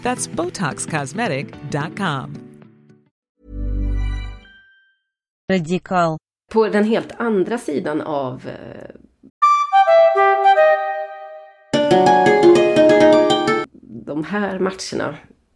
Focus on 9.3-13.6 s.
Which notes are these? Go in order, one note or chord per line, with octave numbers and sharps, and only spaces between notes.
D6
G5
E5
G4
G5
D#5
D4
F#3
G#5
G#4
F4
D#5
D#4
G#4
D#4
D6
G5
A4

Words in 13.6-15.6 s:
de här matcherna